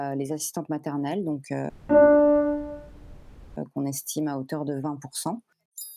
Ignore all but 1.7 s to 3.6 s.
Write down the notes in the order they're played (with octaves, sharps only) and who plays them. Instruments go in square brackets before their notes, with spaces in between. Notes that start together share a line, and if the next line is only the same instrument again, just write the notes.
[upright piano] D4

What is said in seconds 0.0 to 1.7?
les assistantes maternelles donc